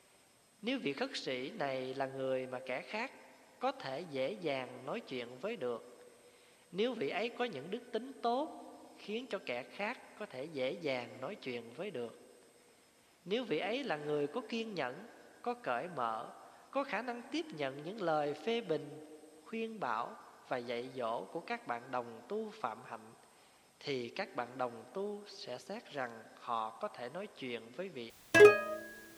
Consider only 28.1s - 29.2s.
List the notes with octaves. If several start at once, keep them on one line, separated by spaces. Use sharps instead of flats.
E4
G#4
D#5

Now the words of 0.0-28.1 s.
Nếu vị khất sĩ này là người mà kẻ khác có thể dễ dàng nói chuyện với được, nếu vị ấy có những đức tính tốt khiến cho kẻ khác có thể dễ dàng nói chuyện với được nếu vị ấy là người có kiên nhẫn, có cởi mở, có khả năng tiếp nhận những lời phê bình, khuyên bảo và dạy dỗ của các bạn đồng tu phạm hạnh, thì các bạn đồng tu sẽ xét rằng họ có thể nói chuyện với vị